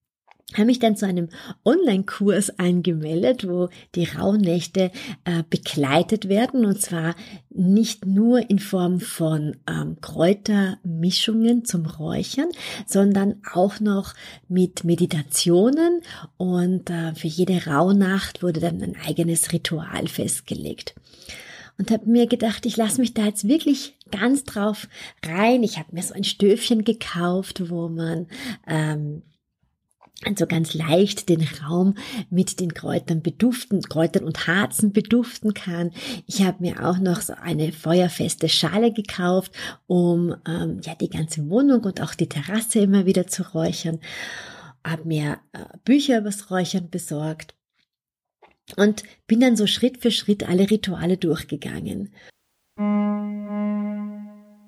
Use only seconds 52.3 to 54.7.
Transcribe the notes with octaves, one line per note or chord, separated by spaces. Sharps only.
G#3
G#3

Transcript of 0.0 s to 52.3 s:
habe mich dann zu einem Online-Kurs angemeldet, wo die Rauhnächte äh, begleitet werden. Und zwar nicht nur in Form von ähm, Kräutermischungen zum Räuchern, sondern auch noch mit Meditationen. Und äh, für jede Rauhnacht wurde dann ein eigenes Ritual festgelegt. Und habe mir gedacht, ich lasse mich da jetzt wirklich ganz drauf rein. Ich habe mir so ein Stöfchen gekauft, wo man ähm, also ganz leicht den Raum mit den Kräutern beduften, Kräutern und Harzen beduften kann. Ich habe mir auch noch so eine feuerfeste Schale gekauft, um ähm, ja die ganze Wohnung und auch die Terrasse immer wieder zu räuchern. Habe mir äh, Bücher übers Räuchern besorgt und bin dann so Schritt für Schritt alle Rituale durchgegangen.